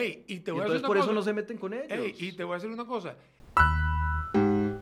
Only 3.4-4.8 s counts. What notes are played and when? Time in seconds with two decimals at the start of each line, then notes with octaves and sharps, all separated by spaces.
3.57 D#2 B5 E6 F#6
4.34 G#2 G4